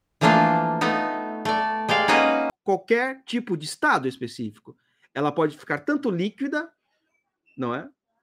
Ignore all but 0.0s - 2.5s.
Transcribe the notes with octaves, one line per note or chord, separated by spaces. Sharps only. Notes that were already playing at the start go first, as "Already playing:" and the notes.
E3 F3 A3 A#3 D4 F4
A3 B3 D#4
A3 D5
G#3 G4 D5 F5
A#3 C#4 D#4 F#4 B4 D#5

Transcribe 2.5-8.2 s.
qualquer tipo de estado específico. Ela pode ficar tanto líquida, não é?